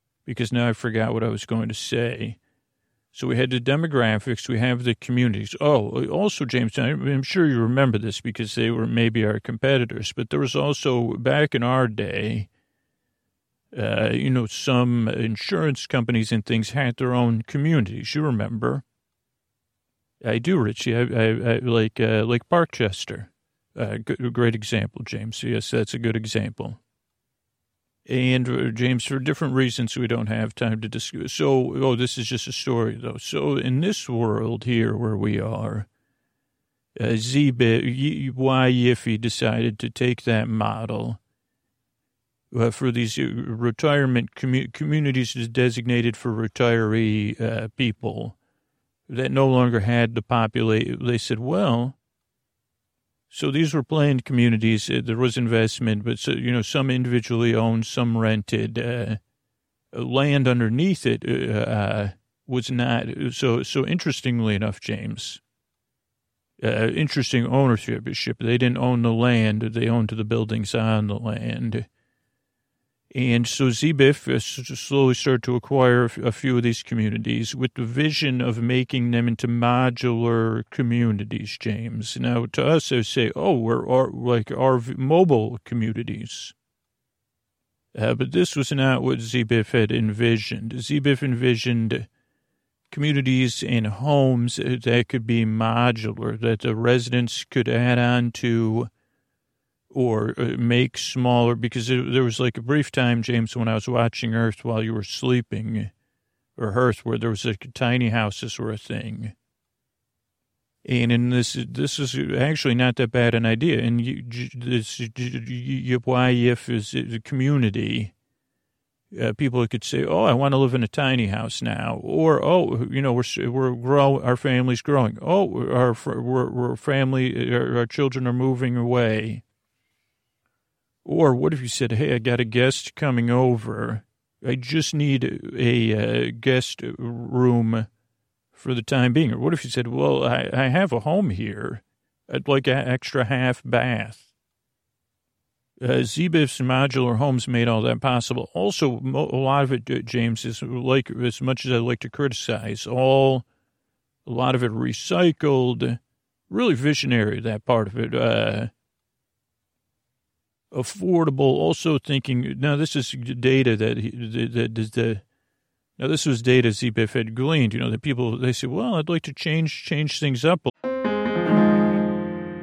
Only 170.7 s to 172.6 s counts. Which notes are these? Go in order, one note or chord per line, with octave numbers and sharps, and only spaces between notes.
C4
G#3
G#3
F3
D#3 G#3
F3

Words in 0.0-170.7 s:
because now I forgot what I was going to say. So we had the demographics, we have the communities. Oh, also, James, I'm sure you remember this because they were maybe our competitors, but there was also, back in our day, uh, you know, some insurance companies and things had their own communities. You remember? I do, Richie. I, I, I like uh, like Parkchester. Uh, great example, James. Yes, that's a good example. And uh, James, for different reasons, we don't have time to discuss. So, oh, this is just a story, though. So, in this world here where we are, uh, ZBIF, YIFI decided to take that model uh, for these uh, retirement commu- communities designated for retiree uh, people that no longer had the population. They said, well, so these were planned communities. Uh, there was investment, but so, you know, some individually owned, some rented. Uh, land underneath it uh, uh, was not so. So interestingly enough, James, uh, interesting ownership. They didn't own the land; they owned the buildings on the land. And so ZBIF slowly started to acquire a few of these communities with the vision of making them into modular communities, James. Now, to us, they say, oh, we're our, like our mobile communities. Uh, but this was not what ZBIF had envisioned. ZBIF envisioned communities and homes that could be modular, that the residents could add on to or uh, make smaller because it, there was like a brief time, James, when I was watching Earth while you were sleeping, or Earth, where there was like tiny houses were a thing. And in this, this is actually not that bad an idea. And you, this, why if is the community, uh, people could say, "Oh, I want to live in a tiny house now," or "Oh, you know, we're we're grow our family's growing. Oh, our we're, we're family, our, our children are moving away." Or what if you said, hey, I got a guest coming over. I just need a, a guest room for the time being. Or what if you said, well, I, I have a home here. I'd like an extra half bath. Uh, modular homes made all that possible. Also, a lot of it, uh, James, is like, as much as I like to criticize, all, a lot of it recycled, really visionary, that part of it. Uh, affordable. Also thinking now this is data that that is the now this was data ZBIF had gleaned. You know that people they say, well, I'd like to change change things up a